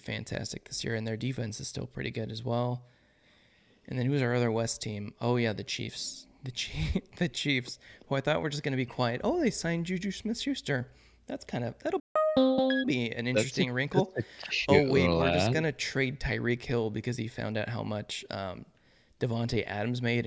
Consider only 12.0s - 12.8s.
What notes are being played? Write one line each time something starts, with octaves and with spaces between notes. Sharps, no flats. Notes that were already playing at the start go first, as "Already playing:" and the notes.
D#5
C4
C4
G#6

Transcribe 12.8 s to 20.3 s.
be an interesting a- wrinkle. Oh wait, we're just gonna trade Tyreek Hill because he found out how much um, Davante Adams made,